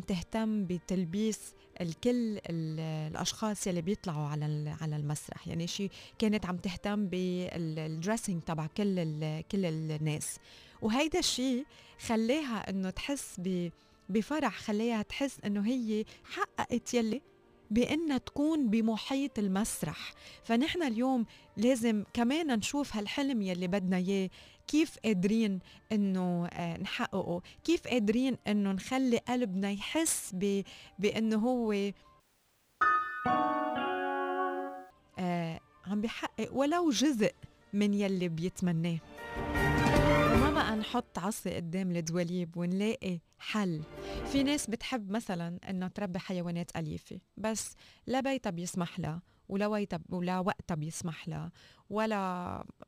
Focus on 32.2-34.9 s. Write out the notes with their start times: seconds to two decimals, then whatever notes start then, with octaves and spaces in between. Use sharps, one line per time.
32.81 D#6 F#6 A6
33.26 B3 D4 D#4 F#5 C#6
33.76 C#4 F#4 F5 G#5